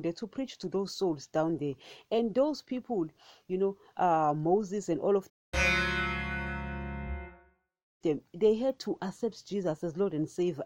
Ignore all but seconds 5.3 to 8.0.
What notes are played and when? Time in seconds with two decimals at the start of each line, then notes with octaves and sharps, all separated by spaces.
5.53 C#2 F3 F#3